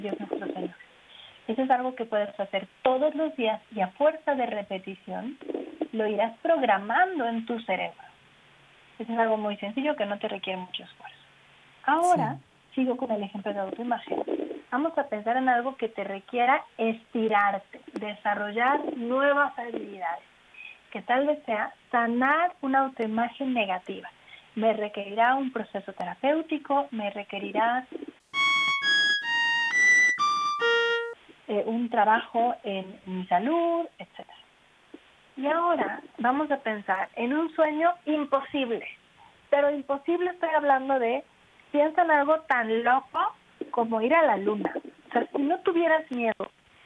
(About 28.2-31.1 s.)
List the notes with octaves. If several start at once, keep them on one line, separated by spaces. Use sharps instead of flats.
C#6
G#6
A#5
B6
D6
A#4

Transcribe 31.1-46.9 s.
eh, un trabajo en mi salud, etc. Y ahora vamos a pensar en un sueño imposible, pero imposible estoy hablando de, piensa en algo tan loco como ir a la luna. O sea, si no tuvieras miedo,